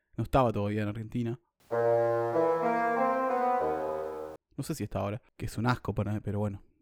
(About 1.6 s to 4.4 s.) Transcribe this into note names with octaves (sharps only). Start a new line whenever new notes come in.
A#2
E3
A#3
C4
B3
D#2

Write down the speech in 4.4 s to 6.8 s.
No sé si está ahora, que es un asco para mí, pero bueno,